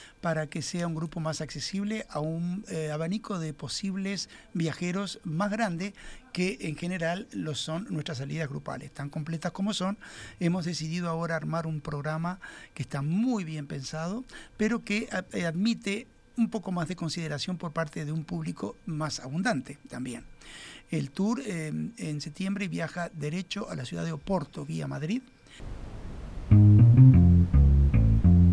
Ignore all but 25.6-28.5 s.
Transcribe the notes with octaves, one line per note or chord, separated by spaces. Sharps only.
G#2
A#2
C3
F2
C#2
A1
F2